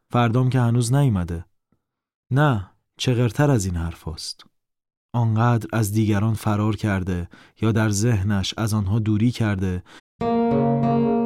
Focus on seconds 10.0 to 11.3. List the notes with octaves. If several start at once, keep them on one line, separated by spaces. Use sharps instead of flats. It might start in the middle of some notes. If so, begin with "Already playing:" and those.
A#3
C#3
A#3